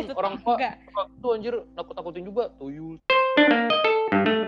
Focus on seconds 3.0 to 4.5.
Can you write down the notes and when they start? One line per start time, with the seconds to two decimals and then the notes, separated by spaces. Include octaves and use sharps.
3.10 C5
3.37 D4
3.51 A#3
3.70 D#5
3.84 A4
4.12 G2
4.26 A3